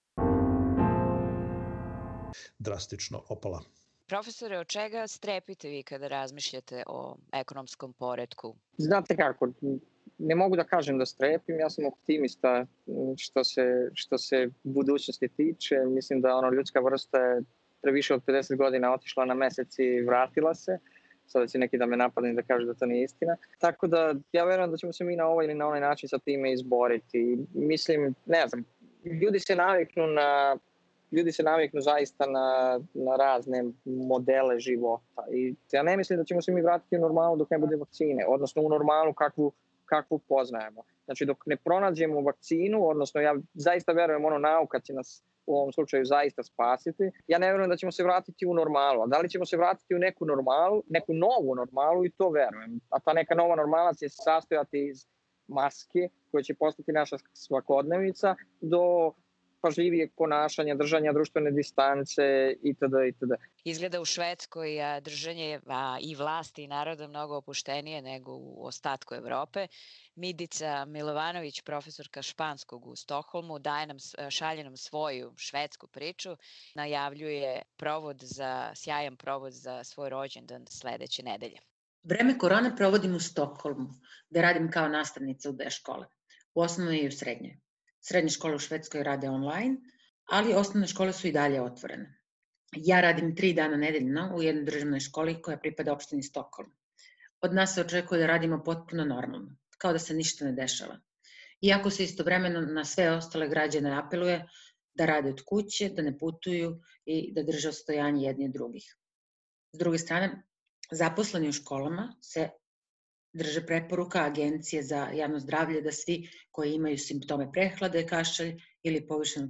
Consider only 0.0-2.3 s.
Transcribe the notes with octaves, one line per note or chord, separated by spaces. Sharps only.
G1 F2 D#3 G3
C2 A#2 F3 G#3 C4